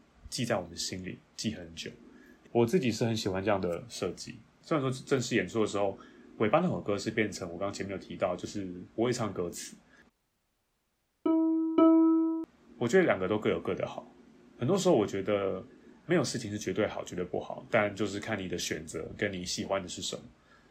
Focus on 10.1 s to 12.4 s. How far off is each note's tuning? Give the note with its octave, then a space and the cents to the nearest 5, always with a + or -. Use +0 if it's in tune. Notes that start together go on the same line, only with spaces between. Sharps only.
E4 -35
E4 -25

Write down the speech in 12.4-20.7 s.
我觉得两个都各有各的好。很多时候我觉得没有事情是绝对好、绝对不好，但就是看你的选择跟你喜欢的是什么。